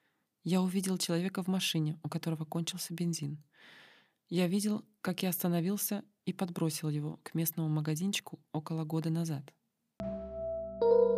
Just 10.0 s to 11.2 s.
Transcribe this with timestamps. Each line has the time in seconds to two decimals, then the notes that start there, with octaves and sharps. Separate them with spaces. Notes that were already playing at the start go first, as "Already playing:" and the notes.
Already playing: C2 B2 G3 E5
10.82 A#4
10.91 B4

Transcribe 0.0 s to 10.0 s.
я увидел человека в машине, у которого кончился бензин. Я видел, как я остановился и подбросил его к местному магазинчику около года назад.